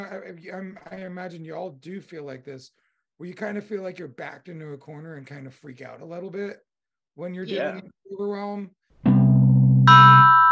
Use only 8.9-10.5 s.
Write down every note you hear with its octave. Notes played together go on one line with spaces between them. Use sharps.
C3 G3 B3
B5 E6 G6